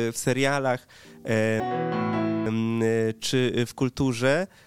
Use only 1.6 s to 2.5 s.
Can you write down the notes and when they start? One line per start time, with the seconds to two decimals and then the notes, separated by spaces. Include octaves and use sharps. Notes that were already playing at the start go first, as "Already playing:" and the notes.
Already playing: B2 C#4 F#4
1.71 E3
1.92 A2
2.13 E4